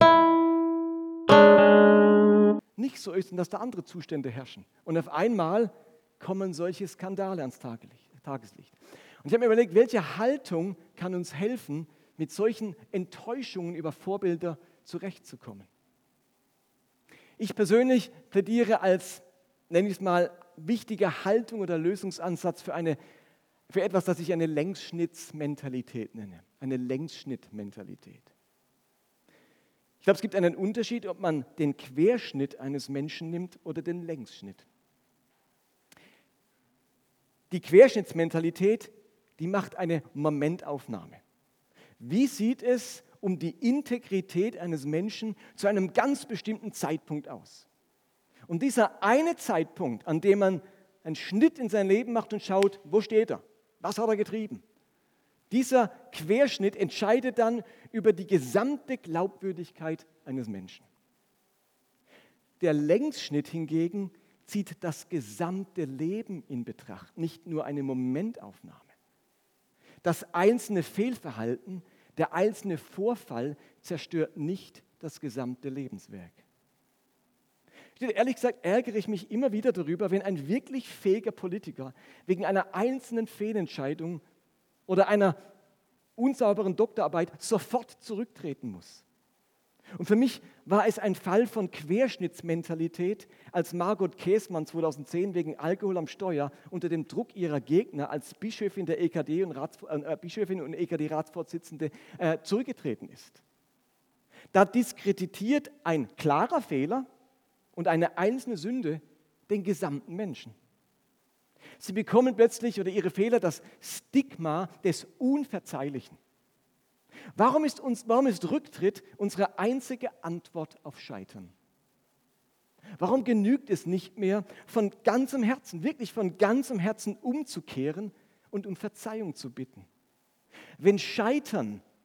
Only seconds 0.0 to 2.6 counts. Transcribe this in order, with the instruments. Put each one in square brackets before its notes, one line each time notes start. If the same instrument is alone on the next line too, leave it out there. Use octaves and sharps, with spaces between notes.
[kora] E4
[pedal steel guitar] G#3 [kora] C#4 D4
[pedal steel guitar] G#3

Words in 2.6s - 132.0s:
nicht so ist und dass da andere Zustände herrschen. Und auf einmal kommen solche Skandale ans Tageslicht. Und ich habe mir überlegt, welche Haltung kann uns helfen, mit solchen Enttäuschungen über Vorbilder zurechtzukommen. Ich persönlich plädiere als, nenne ich es mal, wichtige Haltung oder Lösungsansatz für, eine, für etwas, das ich eine Längsschnittsmentalität nenne. Eine Längsschnittmentalität. Ich glaube, es gibt einen Unterschied, ob man den Querschnitt eines Menschen nimmt oder den Längsschnitt. Die Querschnittsmentalität, die macht eine Momentaufnahme. Wie sieht es um die Integrität eines Menschen zu einem ganz bestimmten Zeitpunkt aus. Und dieser eine Zeitpunkt, an dem man einen Schnitt in sein Leben macht und schaut, wo steht er? Was hat er getrieben? Dieser Querschnitt entscheidet dann über die gesamte Glaubwürdigkeit eines Menschen. Der Längsschnitt hingegen zieht das gesamte Leben in Betracht, nicht nur eine Momentaufnahme. Das einzelne Fehlverhalten der einzelne Vorfall zerstört nicht das gesamte Lebenswerk. Ehrlich gesagt ärgere ich mich immer wieder darüber, wenn ein wirklich fähiger Politiker wegen einer einzelnen Fehlentscheidung oder einer unsauberen Doktorarbeit sofort zurücktreten muss. Und für mich war es ein Fall von Querschnittsmentalität, als Margot Käßmann 2010 wegen Alkohol am Steuer unter dem Druck ihrer Gegner als Bischöfin, der EKD und, Rats, äh, Bischöfin und EKD-Ratsvorsitzende äh, zurückgetreten ist. Da diskreditiert ein klarer Fehler und eine einzelne Sünde den gesamten Menschen. Sie bekommen plötzlich oder ihre Fehler das Stigma des Unverzeihlichen. Warum ist, uns, warum ist Rücktritt unsere einzige Antwort auf Scheitern? Warum genügt es nicht mehr, von ganzem Herzen, wirklich von ganzem Herzen umzukehren und um Verzeihung zu bitten? Wenn Scheitern